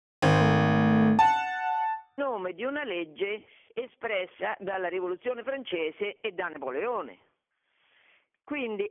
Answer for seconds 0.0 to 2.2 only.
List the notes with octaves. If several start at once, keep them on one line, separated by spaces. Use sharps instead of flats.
G#1 C5
A3
F#5 A5